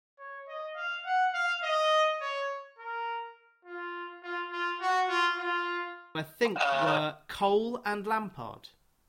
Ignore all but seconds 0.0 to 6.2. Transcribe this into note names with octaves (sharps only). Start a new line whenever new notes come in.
C#5
D#5
F5
F#5
F5
D#5
C#5
A#4
F4
F4
F4
F#4
F4
F4